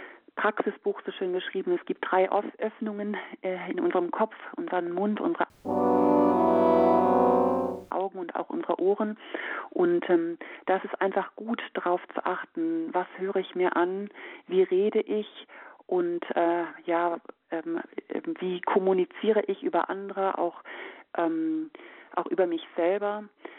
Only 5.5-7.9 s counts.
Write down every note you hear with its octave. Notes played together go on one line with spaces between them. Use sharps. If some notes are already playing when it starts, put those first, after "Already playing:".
G2 F#3 B3 D4
E4
C4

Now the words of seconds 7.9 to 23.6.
Augen und auch unsere Ohren. Und ähm, das ist einfach gut darauf zu achten, was höre ich mir an, wie rede ich? Und äh, ja, ähm, wie kommuniziere ich über andere, auch, ähm, auch über mich selber